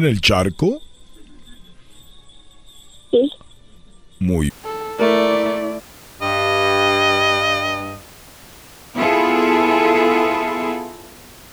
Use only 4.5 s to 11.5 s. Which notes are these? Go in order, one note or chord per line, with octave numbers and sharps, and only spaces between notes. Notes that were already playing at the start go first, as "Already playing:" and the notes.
A4
A3 E4 A#4 D5
G2 D#5
B3 E4 F4 G#4 A4